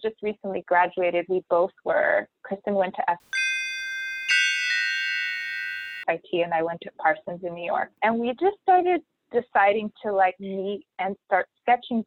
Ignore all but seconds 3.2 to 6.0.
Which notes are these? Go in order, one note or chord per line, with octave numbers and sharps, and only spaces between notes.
G6 C7 D#7
F#6 G6 B6 C#7 E7 F7
A#6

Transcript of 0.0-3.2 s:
just recently graduated. We both were. Kristen went to